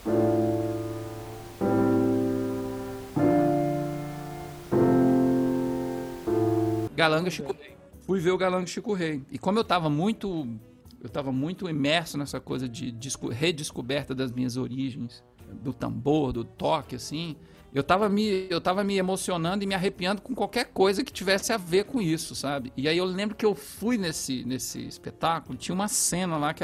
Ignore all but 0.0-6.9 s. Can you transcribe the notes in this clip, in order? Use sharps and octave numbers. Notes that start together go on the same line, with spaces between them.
A2 A3 D4 F4
A2 G3 C4
D3 F3 D4 F4
C3 F3 A3 C4 F4
A2 A3 F4